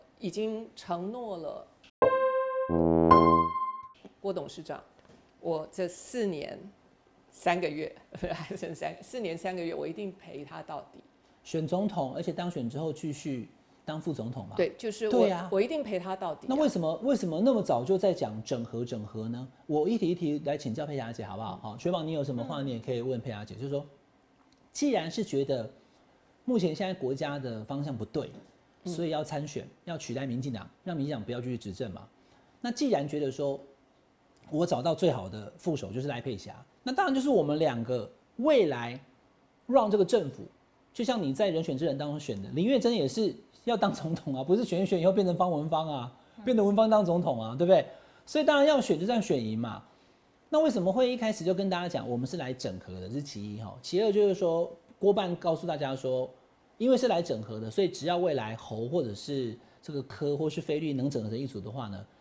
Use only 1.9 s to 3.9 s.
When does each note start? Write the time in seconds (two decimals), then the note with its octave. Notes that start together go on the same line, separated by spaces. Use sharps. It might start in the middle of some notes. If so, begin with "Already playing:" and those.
2.02 C5
2.70 E2
3.11 C6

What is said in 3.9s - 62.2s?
郭董事长，我这四年三个月还剩三四年三个月，我一定陪他到底。选总统，而且当选之后继续当副总统嘛。对，就是我，对啊我一定陪他到底啊、那为什么为什么那么早就在讲整合整合呢？我一题一题来请教佩霞姐好不好？好，雪宝，你有什么话你也可以问佩霞姐，就是说，既然是觉得目前现在国家的方向不对，所以要参选，要取代民进党，让民进党不要继续执政嘛？那既然觉得说，我找到最好的副手就是赖佩霞，那当然就是我们两个未来让这个政府，就像你在人选之人当中选的林月珍也是要当总统啊，不是选一选以后变成方文芳啊，变成文芳当总统啊，对不对？所以当然要选就这样选赢嘛。那为什么会一开始就跟大家讲我们是来整合的？这是其一哈，其二就是说郭办告诉大家说，因为是来整合的，所以只要未来侯或者是这个科或是菲律能整合成一组的话呢，